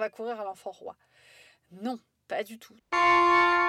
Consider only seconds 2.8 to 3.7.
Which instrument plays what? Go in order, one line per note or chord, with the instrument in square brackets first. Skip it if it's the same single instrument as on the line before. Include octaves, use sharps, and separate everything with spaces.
[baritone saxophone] F4 [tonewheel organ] A5 C#6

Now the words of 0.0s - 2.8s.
va courir à l'enfant roi. Non, pas du tout.